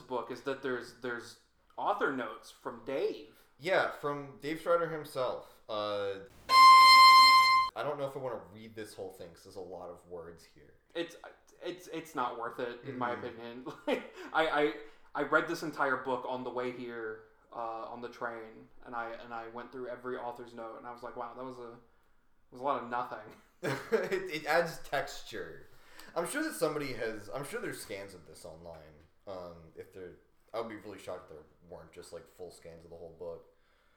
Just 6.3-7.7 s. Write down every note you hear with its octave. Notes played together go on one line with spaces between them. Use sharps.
C6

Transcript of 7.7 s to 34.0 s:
I don't know if I want to read this whole thing because there's a lot of words here. It's it's it's not worth it in my Mhm. opinion. Like I, I I read this entire book on the way here uh, on the train, and I and I went through every author's note, and I was like, wow, that was a was a lot of nothing. it, it adds texture. I'm sure that somebody has. I'm sure there's scans of this online. Um, if there, I would be really shocked if there weren't just like full scans of the whole book.